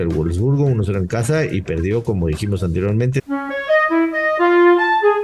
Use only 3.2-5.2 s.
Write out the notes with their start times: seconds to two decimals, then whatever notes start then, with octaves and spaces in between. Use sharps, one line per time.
3.29 C#4
3.50 C#5
3.68 D#5
3.90 E4
4.12 D#5
4.39 F4
4.78 A5
5.03 G#4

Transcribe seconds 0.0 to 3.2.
del Wolfsburgo, 1-0 en casa y perdió, como dijimos anteriormente,